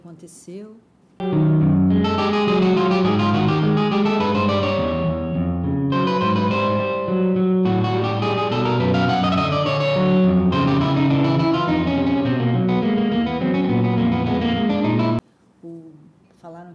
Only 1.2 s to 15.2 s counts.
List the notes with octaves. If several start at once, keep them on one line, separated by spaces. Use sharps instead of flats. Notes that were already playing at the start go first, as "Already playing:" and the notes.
Already playing: F#3 G4
D#3
F#2
G#3
A4
G#3 G4
G#4
F#3 G#4
F#4
F#3 F4
G4
G#2 G#4
F4
D#3 F#4
G4
G#3
G#4
G#3 G4
A4
G2 B4
C5
G3 D5
C#5
E2
E2
F2
C#3
F#3 C5
B4
G#2 C5
B4
G3 C5
G3
F#3
F#3
A2 F#4
F#4
G3
G4
G3 G#4
G#4
B2 A4
A#4
F#2 B4
F5
F#2 F#5
D#5
E5
D3 D#5
D5
D3 C#5
C#5
F#3
F2
C#3 C5
G4
C#3 E4
D#4
E3 D4
E4
E3 E4
F4
F2 D#4
C#4
C3
C#4
B2 C4
A#3
F#3
B3
G#3 A#3
A#3
E2 A#3
B3
F#3 C4
C#4
C4
A#2 B3
B3
F2 A#3
B3
G#3 B3
A#3
G#3 A#3
D4
A#2 D#4
E4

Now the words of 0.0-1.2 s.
aconteceu?